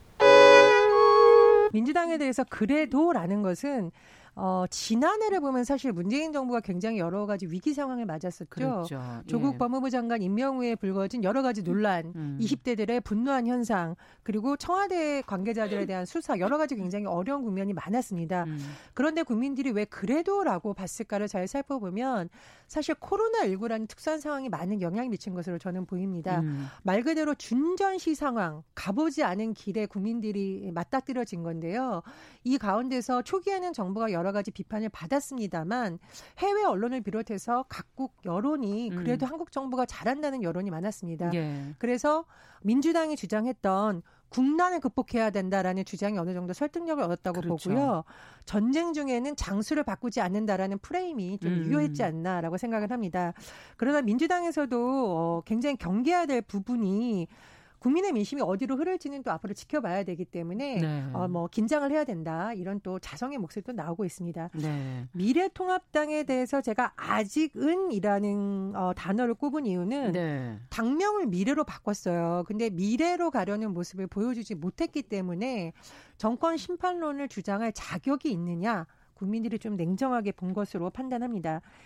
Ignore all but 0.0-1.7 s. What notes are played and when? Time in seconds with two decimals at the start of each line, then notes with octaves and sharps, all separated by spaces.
0.21 C3 D#4 G#4 B4 C#5
0.91 A#4 C#6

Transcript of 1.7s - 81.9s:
민주당에 대해서 그래도라는 것은 어, 지난해를 보면 사실 문재인 정부가 굉장히 여러 가지 위기 상황을 맞았었죠. 그렇죠. 조국 예. 법무부 장관 임명 후에 불거진 여러 가지 논란, 음. 20대들의 분노한 현상, 그리고 청와대 관계자들에 대한 수사, 여러 가지 굉장히 어려운 국면이 많았습니다. 음. 그런데 국민들이 왜 그래도라고 봤을까를 잘 살펴보면 사실 코로나19라는 특수한 상황이 많은 영향을 미친 것으로 저는 보입니다. 음. 말 그대로 준전시 상황, 가보지 않은 길에 국민들이 맞닥뜨려진 건데요. 이 가운데서 초기에는 정부가 여러 가지 비판을 받았습니다만 해외 언론을 비롯해서 각국 여론이 음. 그래도 음. 한국 정부가 잘한다는 여론이 많았습니다. 예. 그래서 민주당이 주장했던 국난을 극복해야 된다라는 주장이 어느 정도 설득력을 얻었다고 그렇죠. 보고요. 전쟁 중에는 장수를 바꾸지 않는다라는 프레임이 좀 음. 유효했지 않나라고 생각을 합니다. 그러나 민주당에서도 어, 굉장히 경계해야 될 부분이 국민의 민심이 어디로 흐를지는 또 앞으로 지켜봐야 되기 때문에 네. 어, 뭐 긴장을 해야 된다 이런 또 자성의 목소리도 나오고 있습니다. 네. 미래통합당에 대해서 제가 아직은이라는 어, 단어를 꼽은 이유는 네. 당명을 미래로 바꿨어요. 근데 미래로 가려는 모습을 보여주지 못했기 때문에 정권 심판론을 주장할 자격이 있느냐 국민들이 좀 냉정하게 본 것으로 판단합니다.